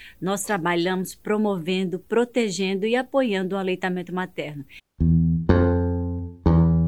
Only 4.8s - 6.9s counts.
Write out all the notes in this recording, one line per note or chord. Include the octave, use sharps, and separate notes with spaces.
E2
F2
E2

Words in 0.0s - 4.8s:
Nós trabalhamos promovendo, protegendo e apoiando o aleitamento materno.